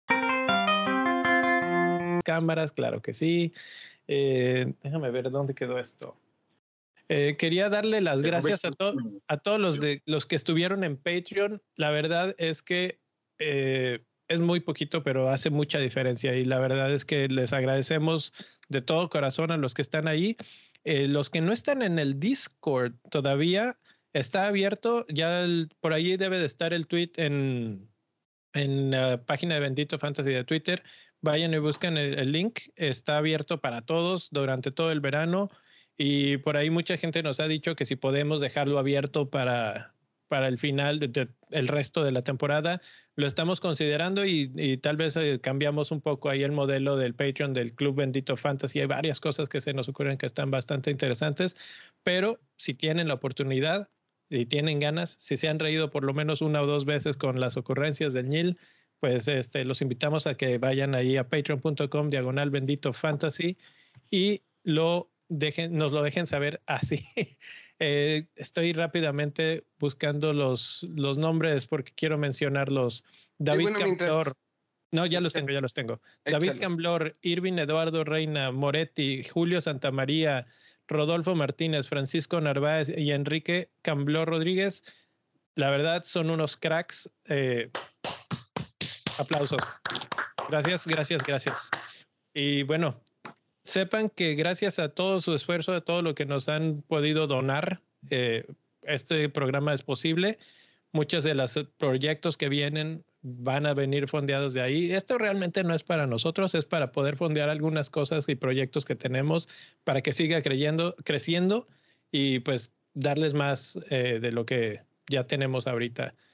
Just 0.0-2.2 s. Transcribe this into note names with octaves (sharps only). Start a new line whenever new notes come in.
C4 A#4
A#4
C5
G3 F5
D#5
C4 G4
F4
C4 F4
F4
F3 F4
F3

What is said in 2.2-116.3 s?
cámaras, claro que sí. Eh, déjame ver dónde quedó esto. Eh, quería darle las gracias a, a todos los, de, los que estuvieron en Patreon. La verdad es que eh, es muy poquito, pero hace mucha diferencia. Y la verdad es que les agradecemos de todo corazón a los que están ahí. Los que no están en el Discord todavía está abierto. Ya por ahí debe de estar el tweet en, en la página de Bendito Fantasy de Twitter. Vayan y busquen el link. Está abierto para todos durante todo el verano. Y por ahí mucha gente nos ha dicho que si podemos dejarlo abierto para, para el final del resto de la temporada, lo estamos considerando y, tal vez eh, cambiamos un poco ahí el modelo del Patreon del Club Bendito Fantasy. Hay varias cosas que se nos ocurren que están bastante interesantes, pero si tienen la oportunidad y tienen ganas, si se han reído por lo menos una o dos veces con las ocurrencias del Nil, pues este, los invitamos a que vayan ahí a patreon.com diagonal bendito fantasy y lo dejen, nos lo dejen saber así. Eh, estoy rápidamente buscando los, los nombres porque quiero mencionarlos. David Camblor. No, ya los tengo, ya los tengo. David Camblor, Irvin Eduardo Reina, Moretti, Julio Santamaría, Rodolfo Martínez, Francisco Narváez y Enrique Camblor Rodríguez. La verdad son unos cracks. Eh, aplausos. Gracias, gracias, gracias. Y bueno, sepan que gracias a todo su esfuerzo, a todo lo que nos han podido donar, eh, este programa es posible. Muchos de los proyectos que vienen van a venir fondeados de ahí. Esto realmente no es para nosotros, es para poder fondear algunas cosas y proyectos que tenemos para que siga creyendo, creciendo y pues darles más eh, de lo que ya tenemos ahorita.